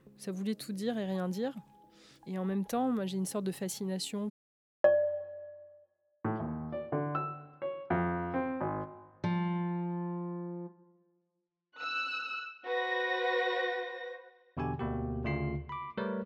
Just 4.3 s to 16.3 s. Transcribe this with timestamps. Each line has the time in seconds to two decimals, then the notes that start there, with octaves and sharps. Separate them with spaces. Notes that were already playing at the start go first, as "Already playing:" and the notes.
4.84 D5
6.24 A2
6.40 D#2
6.72 D5
6.92 D3
7.15 E6
7.62 C#5
7.90 F2
8.34 C4
8.61 G#1
9.24 F3
11.77 E6 F#6
12.67 F#4 B4 C5 A#6
14.57 E2 B2 D3 G4 G#5
14.79 D2 B2 A#3 G4
15.24 D2 C#3 F4 C7
15.69 B5 D6
15.97 G3 A3 A#4 B4 C#5